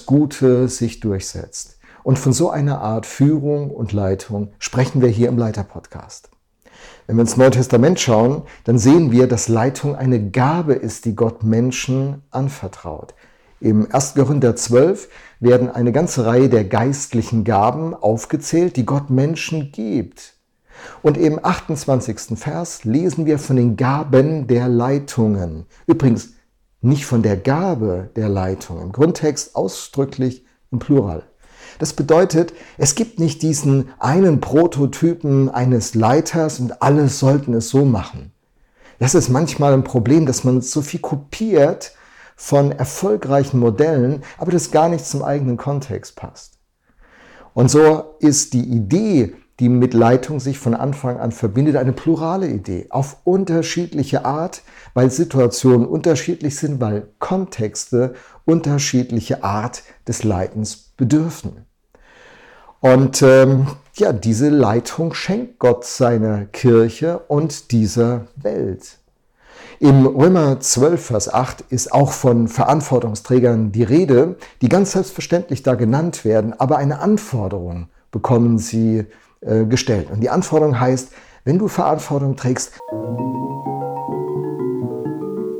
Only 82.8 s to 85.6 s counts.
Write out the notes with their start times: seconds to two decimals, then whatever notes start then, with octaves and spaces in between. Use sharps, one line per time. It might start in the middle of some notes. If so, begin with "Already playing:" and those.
Already playing: B4 A#5
82.88 A2 D#5
83.00 A#2 B4
83.10 B2
83.18 C3 A#5
83.34 C3 A#5
83.42 C#3
83.50 A#5
83.66 C#3 G5
83.81 B4
83.96 A#5
84.08 C#3
84.12 D3 F#4
84.28 F#4
84.35 D3
84.44 D#4
84.59 C3 F#4
84.75 D#4
84.82 B2
84.90 A4
85.05 D3 D#4
85.21 G3 A4
85.37 A3 F#4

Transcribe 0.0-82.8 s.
Gute sich durchsetzt. Und von so einer Art Führung und Leitung sprechen wir hier im Leiter-Podcast. Wenn wir ins Neue Testament schauen, dann sehen wir, dass Leitung eine Gabe ist, die Gott Menschen anvertraut. Im 1. Korinther 12 werden eine ganze Reihe der geistlichen Gaben aufgezählt, die Gott Menschen gibt. Und im 28. Vers lesen wir von den Gaben der Leitungen. Übrigens nicht von der Gabe der Leitung. Im Grundtext ausdrücklich im Plural. Das bedeutet, es gibt nicht diesen einen Prototypen eines Leiters und alle sollten es so machen. Das ist manchmal ein Problem, dass man so viel kopiert von erfolgreichen Modellen, aber das gar nicht zum eigenen Kontext passt. Und so ist die Idee die mit Leitung sich von Anfang an verbindet, eine plurale Idee auf unterschiedliche Art, weil Situationen unterschiedlich sind, weil Kontexte unterschiedliche Art des Leitens bedürfen. Und ähm, ja, diese Leitung schenkt Gott seiner Kirche und dieser Welt. Im Römer 12, Vers 8 ist auch von Verantwortungsträgern die Rede, die ganz selbstverständlich da genannt werden, aber eine Anforderung bekommen sie äh, gestellt. Und die Anforderung heißt, wenn du Verantwortung trägst,